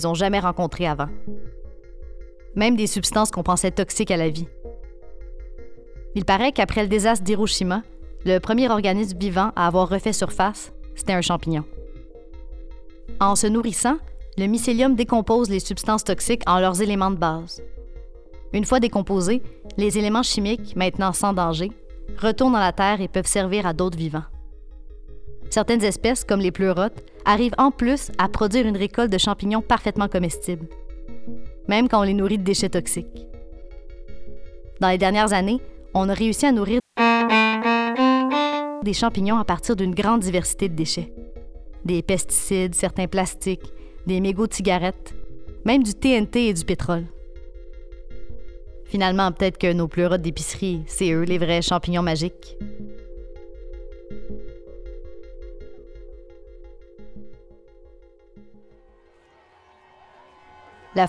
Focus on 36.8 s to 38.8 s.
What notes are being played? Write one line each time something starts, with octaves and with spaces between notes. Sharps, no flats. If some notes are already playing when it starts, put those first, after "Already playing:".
A#3
A3
A#3
C4
D4